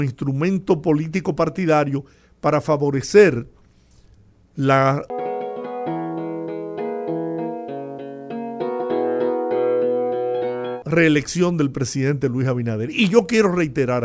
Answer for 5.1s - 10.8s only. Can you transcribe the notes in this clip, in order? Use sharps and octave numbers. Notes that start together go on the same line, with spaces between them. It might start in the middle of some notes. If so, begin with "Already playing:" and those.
Already playing: B3 G#4
A#4 C#5
G#3
A#4 C#5
B3
G#4 B4
E3 A#4 C#5
G#3
G#3
A#3 G#4 B4
E3
A#3
C#3
C#3
A#3
B3 F#4 A#4
F#4
B2 E4 G#4
B3 F#4 A#4
B2 G#4 B4
B3
B2
G#5
B2 F#5 A#5
G#5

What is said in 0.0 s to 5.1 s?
instrumento político partidario para favorecer la